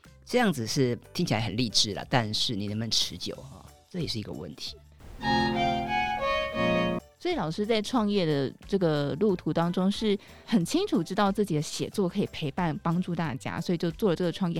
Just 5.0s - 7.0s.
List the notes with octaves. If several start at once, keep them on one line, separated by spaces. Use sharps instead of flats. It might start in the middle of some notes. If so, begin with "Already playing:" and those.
D2 C3 F3 G#5 A#5
F5 G5
F#5 G#5
C#5 D#5
A#2 F3 G#3 C#4 C#5 D#5